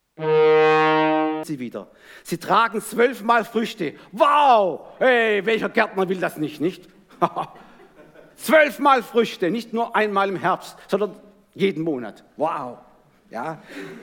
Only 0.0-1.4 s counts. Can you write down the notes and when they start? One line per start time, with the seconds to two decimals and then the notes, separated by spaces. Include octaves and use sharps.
0.20 D#3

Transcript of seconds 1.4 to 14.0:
sie wieder. Sie tragen zwölfmal Früchte. Wow! Hey, welcher Gärtner will das nicht, nicht? Zwölfmal Früchte, nicht nur einmal im Herbst, sondern jeden Monat. Wow. Ja.